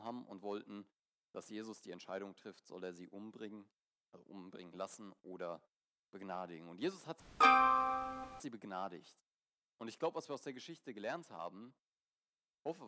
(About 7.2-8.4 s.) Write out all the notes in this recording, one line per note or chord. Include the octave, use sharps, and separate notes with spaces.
C4 G5 D6 D#6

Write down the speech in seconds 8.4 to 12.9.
sie begnadigt. Und ich glaube, was wir aus der Geschichte gelernt haben, hoffe,